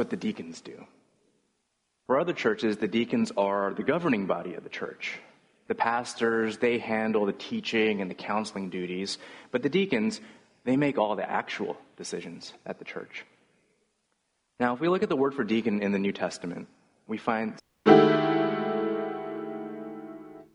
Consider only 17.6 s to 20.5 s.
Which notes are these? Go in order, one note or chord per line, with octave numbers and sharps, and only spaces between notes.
D#3 G#3 A3 E4 F#4 G4